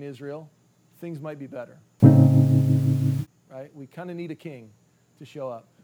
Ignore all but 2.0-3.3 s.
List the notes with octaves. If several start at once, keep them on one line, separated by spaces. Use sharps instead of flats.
A2 C#3 C4 D#4